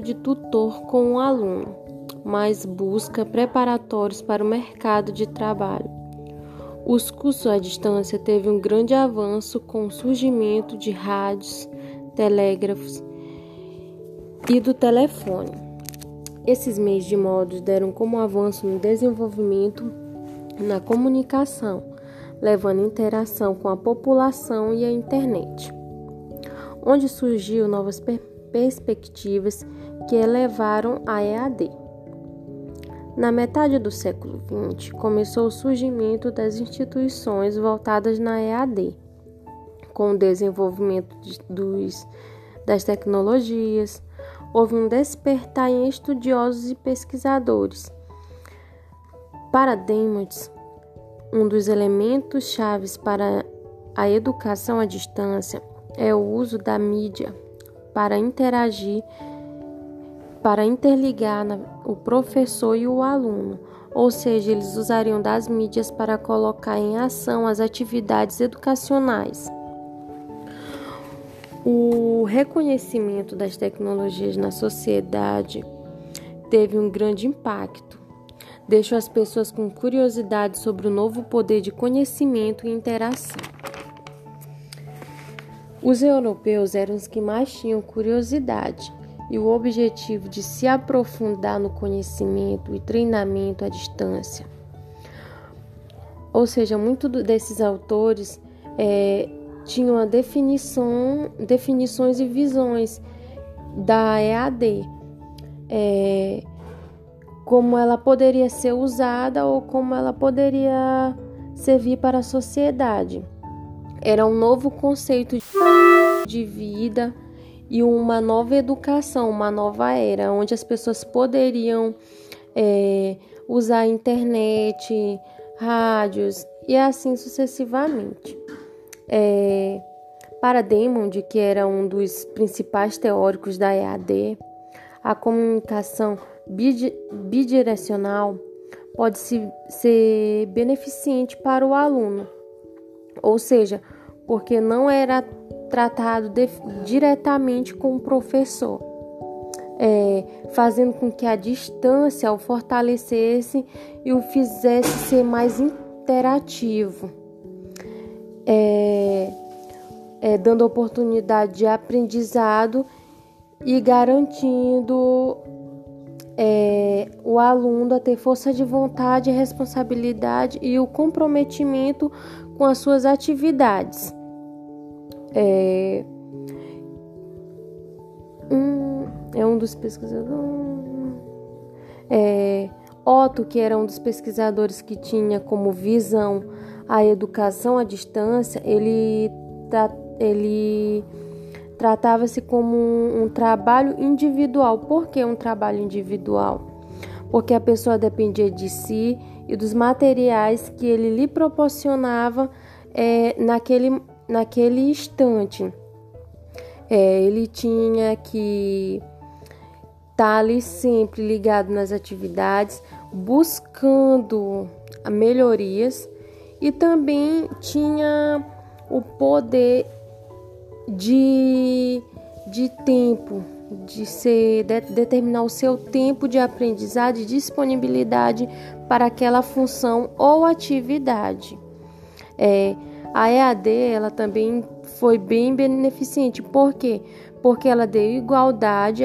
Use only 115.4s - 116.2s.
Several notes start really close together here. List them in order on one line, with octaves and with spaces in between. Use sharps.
G4 F4 E5